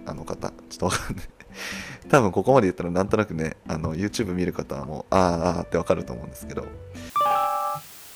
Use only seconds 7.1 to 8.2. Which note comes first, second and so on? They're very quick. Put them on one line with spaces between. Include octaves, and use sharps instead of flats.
D6 D5 G#5 G5 E6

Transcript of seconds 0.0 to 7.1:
あの方。ちょっとわかんない。多分ここまで言ったらなんとなくね、あの YouTube 見る方はもう、あーあーってわかると思うんですけど、